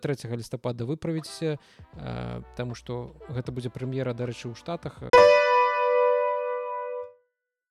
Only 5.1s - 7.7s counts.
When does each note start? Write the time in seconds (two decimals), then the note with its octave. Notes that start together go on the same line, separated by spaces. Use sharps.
5.13 B4 D5